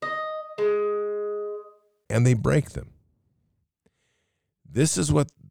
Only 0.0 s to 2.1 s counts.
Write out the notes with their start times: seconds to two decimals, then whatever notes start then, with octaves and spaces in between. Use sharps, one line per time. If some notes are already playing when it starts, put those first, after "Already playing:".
0.02 D#5
0.58 G#3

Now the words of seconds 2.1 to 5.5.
And they break them. This is what